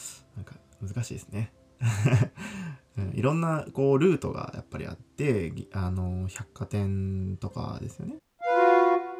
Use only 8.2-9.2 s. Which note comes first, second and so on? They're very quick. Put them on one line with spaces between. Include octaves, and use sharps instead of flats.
F5 B4 F4 F#4